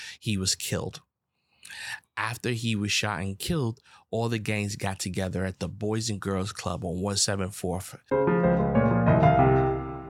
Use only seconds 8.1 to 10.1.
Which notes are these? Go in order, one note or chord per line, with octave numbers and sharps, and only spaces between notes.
C#3 C5
F3
C#2 C5
C#2
A#2 C#5
F3
C2 D#5
C2 F5
C3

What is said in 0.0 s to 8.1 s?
he was killed after he was shot and killed, all the gangs got together at the Boys and Girls Club on 174